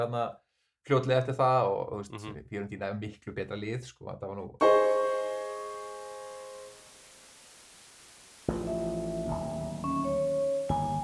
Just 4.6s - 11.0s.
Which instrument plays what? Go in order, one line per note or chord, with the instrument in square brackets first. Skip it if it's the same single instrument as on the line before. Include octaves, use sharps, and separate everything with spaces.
[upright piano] G#4 C5 D#5 C#6
[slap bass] A1 A2 F3
[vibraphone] E5
[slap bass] D1 G1 D#2
[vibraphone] C#4
C#5
[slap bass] G1 D#2 [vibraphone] G#5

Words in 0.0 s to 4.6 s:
hérna fljótlega eftir það og, og veist, mm. -hmm. Fiorentina er miklu betra lið sko, það var nú,